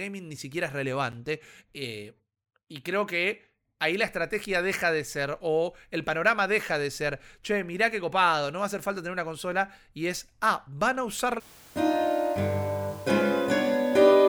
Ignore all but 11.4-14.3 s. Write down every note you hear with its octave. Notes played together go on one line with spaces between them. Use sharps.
D4 D#4 F4
G2 D3
G#3 B3 C#4 F4 B4 C5
B3 D4 C#5
D4 G4 B4 D5 D#5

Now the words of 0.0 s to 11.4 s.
gaming ni siquiera es relevante. Eh, y creo que ahí la estrategia deja de ser, o el panorama deja de ser, che, mirá qué copado, no va a hacer falta tener una consola, y es, ah, van a usar